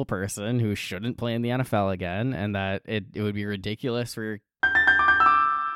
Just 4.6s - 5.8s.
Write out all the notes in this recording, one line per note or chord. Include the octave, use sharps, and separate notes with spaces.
G6
A6
G6
D6
G6
E6
D6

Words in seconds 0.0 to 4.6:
person who shouldn't play in the NFL again, and that it, it would be ridiculous for